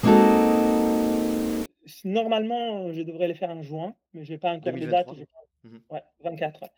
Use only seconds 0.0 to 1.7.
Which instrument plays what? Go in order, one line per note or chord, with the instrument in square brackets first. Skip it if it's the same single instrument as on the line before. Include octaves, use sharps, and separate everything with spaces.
[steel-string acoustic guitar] G#3 A#3 C4 D#4 F#4 A4